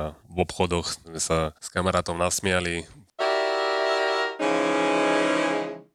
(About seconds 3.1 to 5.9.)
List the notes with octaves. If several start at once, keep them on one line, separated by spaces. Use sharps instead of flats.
E4 F#4 G4 A#4 D5 E5
C#3 E3 F3 G#3 C#4 D#4